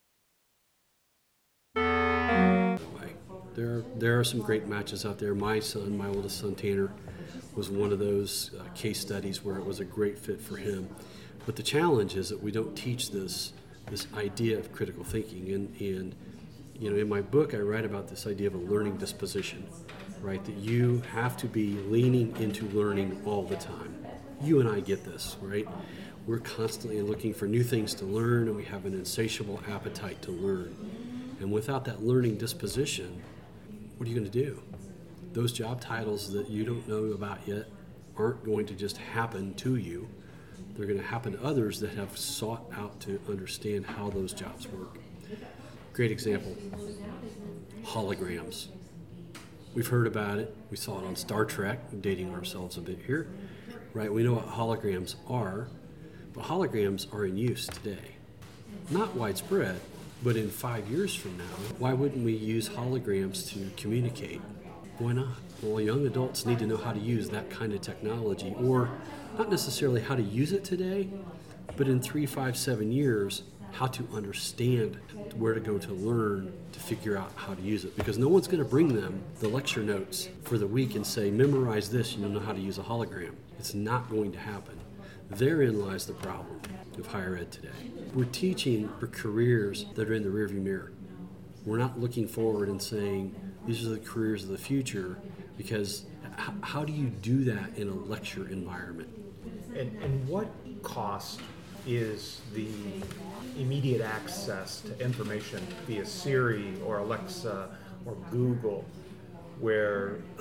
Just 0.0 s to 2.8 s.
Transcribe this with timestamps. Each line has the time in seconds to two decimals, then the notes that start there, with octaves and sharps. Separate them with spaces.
1.76 E2 B3 A4
2.29 F#3 A#3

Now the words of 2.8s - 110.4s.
the way. There are, there are some great matches out there. My son, my oldest son Tanner, was one of those uh, case studies where it was a great fit for him. But the challenge is that we don't teach this this idea of critical thinking. And, and you know, in my book, I write about this idea of a learning disposition, right? That you have to be leaning into learning all the time. You and I get this, right? we're constantly looking for new things to learn and we have an insatiable appetite to learn. And without that learning disposition, what are you going to do? Those job titles that you don't know about yet aren't going to just happen to you. They're going to happen to others that have sought out to understand how those jobs work. Great example holograms. We've heard about it. We saw it on Star Trek, dating ourselves a bit here, right? We know what holograms are but holograms are in use today. Not widespread, but in five years from now, why wouldn't we use holograms to communicate? Why not? Well, young adults need to know how to use that kind of technology, or not necessarily how to use it today, but in three, five, seven years, how to understand where to go to learn to figure out how to use it. Because no one's going to bring them the lecture notes for the week and say, memorize this, and you'll know how to use a hologram. It's not going to happen. Therein lies the problem of higher ed today. We're teaching for careers that are in the rearview mirror. We're not looking forward and saying, these are the careers of the future, because how do you do that in a lecture environment? And, and what cost is the immediate access to information via Siri or Alexa or Google where